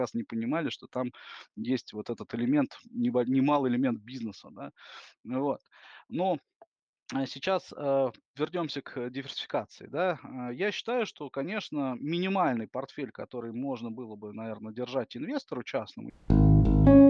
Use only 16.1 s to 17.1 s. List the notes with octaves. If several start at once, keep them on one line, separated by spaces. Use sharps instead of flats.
G#1
G#1
C#4